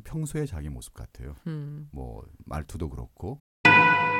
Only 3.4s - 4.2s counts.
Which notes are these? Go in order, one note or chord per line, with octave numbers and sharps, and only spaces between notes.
B4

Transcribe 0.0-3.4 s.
평소의 자기 모습 같아요. 음. 뭐 말투도 그렇고